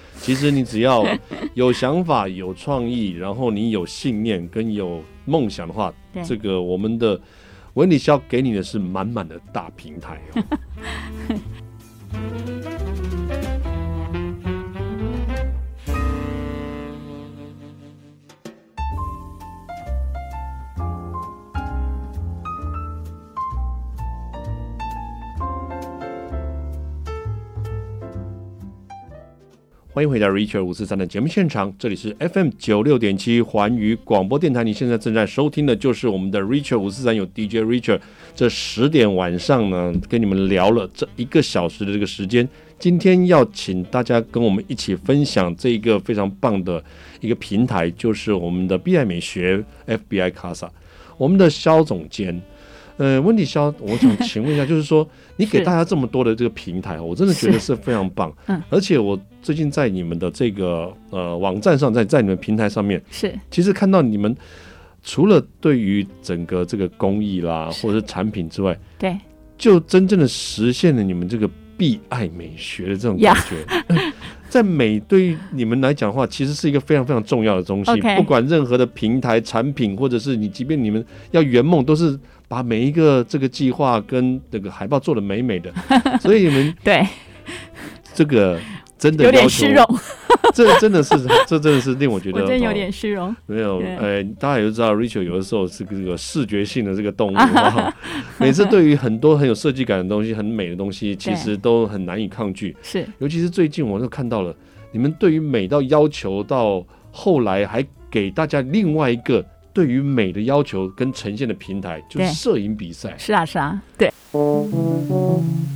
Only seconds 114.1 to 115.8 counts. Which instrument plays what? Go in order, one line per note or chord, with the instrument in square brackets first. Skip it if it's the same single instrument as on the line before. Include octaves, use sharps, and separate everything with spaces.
[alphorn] D3 [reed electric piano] A4
[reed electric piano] G#3
[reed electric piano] C#3 [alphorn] E3
[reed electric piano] D4
[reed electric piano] C#3 [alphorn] F#3
[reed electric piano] E3
C#3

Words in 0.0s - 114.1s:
其实你只要有想法、有创意，然后你有信念跟有梦想的话，这个我们的文理笑给你的是满满的大平台哦。欢迎回到 Richard 五四三的节目现场，这里是 FM 九六点七环宇广播电台。你现在正在收听的就是我们的 Richard 五四三，有 DJ Richard。这十点晚上呢，跟你们聊了这一个小时的这个时间。今天要请大家跟我们一起分享这一个非常棒的 一个平台，就是我们的 BI 美学 FBI Casa。我们的肖总监，呃，温迪肖，我想请问一下，就是说， 你给大家这么多的这个平台，我真的觉得是非常棒。嗯，而且我最近在你们的这个呃网站上，在在你们平台上面，是。其实看到你们除了对于整个这个工艺啦，或者是产品之外，对，就真正的实现了你们这个必爱美学的这种感觉。在美对于你们来讲的话，其实是一个非常非常重要的东西。不管任何的平台产品，或者是你，即便你们要圆梦，都是把每一个这个计划跟这个海报做的美美的。所以你们对这个。真的有点虚荣，这真的是，这真的是令我觉得，我真有点虚荣。没有，呃，大家也都知道，Rachel 有的时候是这个视觉性的这个动物， 啊、每次对于很多很有设计感的东西、很美的东西，其实都很难以抗拒。是，尤其是最近，我都看到了你们对于美到要求，到后来还给大家另外一个。对于美的要求跟呈现的平台就是摄影比赛，是啊是啊，对，